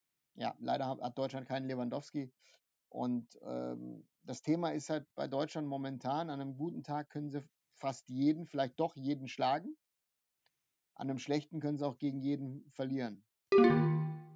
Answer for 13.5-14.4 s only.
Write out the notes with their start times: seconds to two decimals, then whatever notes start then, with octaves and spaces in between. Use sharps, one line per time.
13.52 G4
13.58 A#3
13.64 F4
13.70 D#3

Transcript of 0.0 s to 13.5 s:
ja, leider hat Deutschland keinen Lewandowski. Und ähm, das Thema ist halt bei Deutschland momentan, an einem guten Tag können sie fast jeden, vielleicht doch jeden schlagen. An einem schlechten können sie auch gegen jeden verlieren.